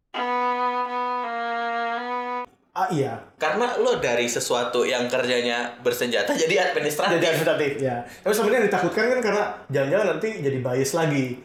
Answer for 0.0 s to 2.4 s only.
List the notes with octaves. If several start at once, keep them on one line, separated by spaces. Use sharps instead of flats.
B3
B3
A#3
B3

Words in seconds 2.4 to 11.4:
Ah iya, Karena lo dari sesuatu yang kerjanya bersenjata jadi administratif. jadi administratif ya. Tapi sebenarnya ditakutkan kan karena jangan-jangan nanti jadi bias lagi.